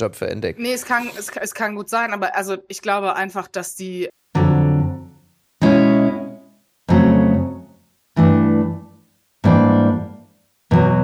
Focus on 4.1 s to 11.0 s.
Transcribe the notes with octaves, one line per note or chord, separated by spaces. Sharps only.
F2 D3 F#3
B2 G#3 C#4 E4
F2 C#3 F#3 A3 C#4
G2 E3 A3 D4
G#2 E3 G3 A#3 D4
E2 B2 F#3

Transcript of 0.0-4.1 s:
Töpfe entdeckt. Nee, es kann, es, es kann gut sein, aber also ich glaube einfach, dass die